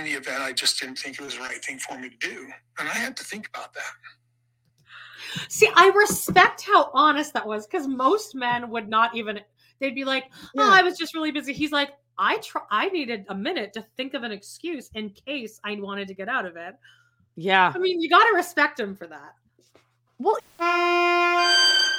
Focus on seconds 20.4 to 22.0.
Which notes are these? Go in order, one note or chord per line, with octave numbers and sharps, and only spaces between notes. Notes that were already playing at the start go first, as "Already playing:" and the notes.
F4
G6